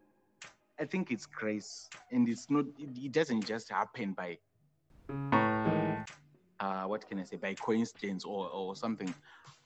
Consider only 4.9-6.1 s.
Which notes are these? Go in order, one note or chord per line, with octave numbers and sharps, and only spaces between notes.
C#3
A2 B4 A#5 C#6
D#3 E3 G#3